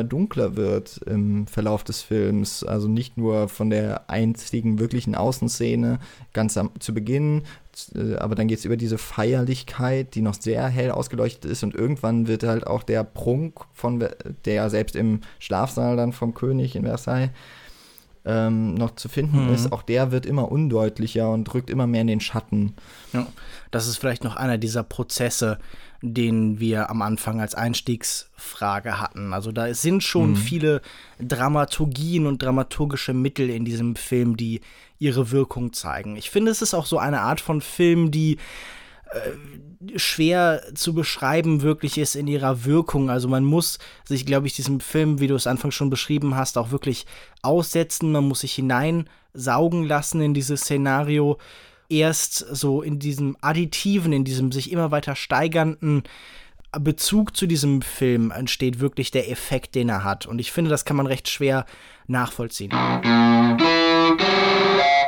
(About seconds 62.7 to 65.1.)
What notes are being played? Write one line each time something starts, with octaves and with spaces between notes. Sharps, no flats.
B1
A#2
E4 B4
G3 F#4
C#5 F5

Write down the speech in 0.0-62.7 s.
dunkler wird im Verlauf des Films. Also nicht nur von der einzigen wirklichen Außenszene ganz am, zu Beginn, aber dann geht es über diese Feierlichkeit, die noch sehr hell ausgeleuchtet ist und irgendwann wird halt auch der Prunk von der selbst im Schlafsaal dann vom König in Versailles ähm, noch zu finden mhm. ist, auch der wird immer undeutlicher und rückt immer mehr in den Schatten. Ja, das ist vielleicht noch einer dieser Prozesse, den wir am Anfang als Einstiegsfrage hatten. Also da sind schon mhm. viele Dramaturgien und dramaturgische Mittel in diesem Film, die ihre Wirkung zeigen. Ich finde, es ist auch so eine Art von Film, die äh, schwer zu beschreiben wirklich ist in ihrer Wirkung. Also man muss sich, glaube ich, diesem Film, wie du es anfangs schon beschrieben hast, auch wirklich aussetzen. Man muss sich hineinsaugen lassen in dieses Szenario. Erst so in diesem additiven, in diesem sich immer weiter steigernden Bezug zu diesem Film entsteht wirklich der Effekt, den er hat. Und ich finde, das kann man recht schwer nachvollziehen.